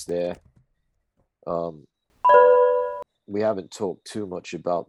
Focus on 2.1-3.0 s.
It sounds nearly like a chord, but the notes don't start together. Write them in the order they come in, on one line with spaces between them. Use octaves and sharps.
B5 D5 B4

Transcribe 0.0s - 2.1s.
there. Um,